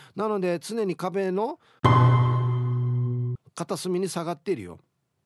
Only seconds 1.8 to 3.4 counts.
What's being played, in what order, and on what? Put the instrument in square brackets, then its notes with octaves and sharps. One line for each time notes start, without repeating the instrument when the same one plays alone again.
[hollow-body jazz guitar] B2 C6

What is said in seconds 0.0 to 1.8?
なので常に壁の